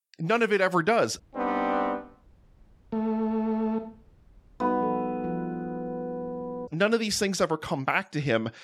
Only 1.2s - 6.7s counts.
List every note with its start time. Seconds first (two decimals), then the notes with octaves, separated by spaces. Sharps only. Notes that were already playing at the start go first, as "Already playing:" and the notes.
1.36 G3 B3 C4 D4 D#4
2.92 A3
4.60 G3 B3 D#4 F#4
4.80 F3 A4
5.24 F3 F4 B4